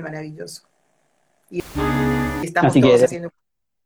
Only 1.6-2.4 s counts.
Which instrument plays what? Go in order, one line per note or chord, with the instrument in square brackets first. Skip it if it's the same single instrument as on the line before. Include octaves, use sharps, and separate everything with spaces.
[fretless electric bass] C#2 [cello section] C#3 B3 [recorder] D4 [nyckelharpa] D#4 G#4